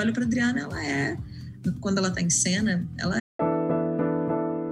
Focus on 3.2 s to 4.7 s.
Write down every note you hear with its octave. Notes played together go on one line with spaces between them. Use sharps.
E3 B3 D4 A4 E5
E3 B3 D4 A4 E5
E3 B3 D4 A4 E5
E3 B3 D4 A4 E5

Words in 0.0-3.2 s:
olha para Adriana, ela é quando ela está em cena, ela